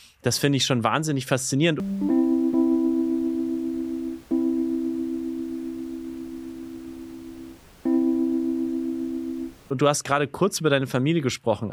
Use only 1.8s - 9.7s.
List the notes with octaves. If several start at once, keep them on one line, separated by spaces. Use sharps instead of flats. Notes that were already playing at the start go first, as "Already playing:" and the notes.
Already playing: G3
D4
C4 E4
C4 E4
C4 E4
C4 E4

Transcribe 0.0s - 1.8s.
Das finde ich schon wahnsinnig faszinierend.